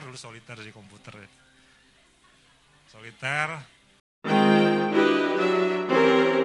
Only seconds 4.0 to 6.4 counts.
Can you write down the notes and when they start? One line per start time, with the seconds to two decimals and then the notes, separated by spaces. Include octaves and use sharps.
4.25 D#3 G#3 C4 F4 G5
4.92 D4 E4 F#4 G4 B4 D#5
5.35 F#3 D4 E5
5.89 E3 C4 C#4 G4 A#4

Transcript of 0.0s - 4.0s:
dulu soliter di komputer ya. soliter